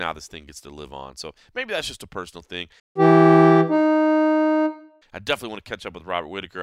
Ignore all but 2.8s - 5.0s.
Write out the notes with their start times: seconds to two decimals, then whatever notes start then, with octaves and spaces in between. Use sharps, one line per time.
2.98 E3 G4
3.70 D#4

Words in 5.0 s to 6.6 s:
I definitely want to catch up with Robert Whitaker.